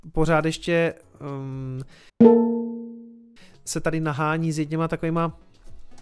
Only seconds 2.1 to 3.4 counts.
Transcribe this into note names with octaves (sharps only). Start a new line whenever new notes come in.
A#3 A4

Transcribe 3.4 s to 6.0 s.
se tady nahání s jedněma takovýma